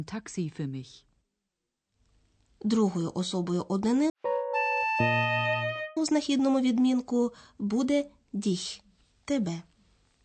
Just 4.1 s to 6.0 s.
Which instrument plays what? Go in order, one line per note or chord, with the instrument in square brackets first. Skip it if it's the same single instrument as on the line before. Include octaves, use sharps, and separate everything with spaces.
[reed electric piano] B4 C#5 A#5
[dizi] A5
[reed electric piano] A#2 [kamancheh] D#5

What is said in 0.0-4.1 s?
Taxi für mich. Другою особою однини